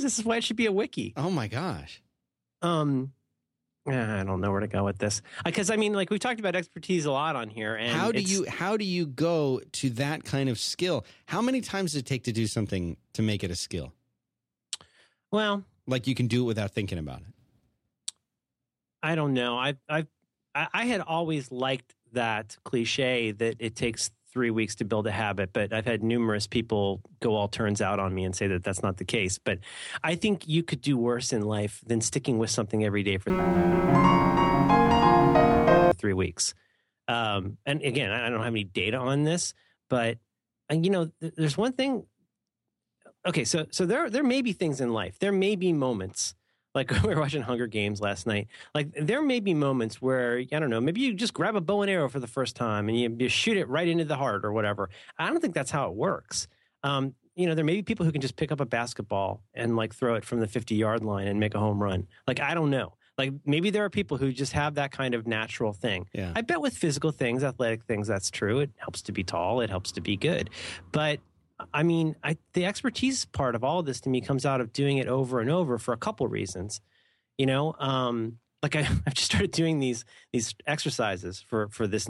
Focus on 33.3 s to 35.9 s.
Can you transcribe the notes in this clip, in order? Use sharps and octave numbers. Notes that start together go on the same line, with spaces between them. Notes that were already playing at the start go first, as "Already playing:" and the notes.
Already playing: F#3
F2
F2
F#3
C#3
C6
F2 A#5 C#6
F2
F#3 A#5 C#6
C#3
A#3 G#5 C6
D#2
A#5
F3 G#5 C6
C#3
A#3 D#5 F#5
D#2
F3 C5 D#5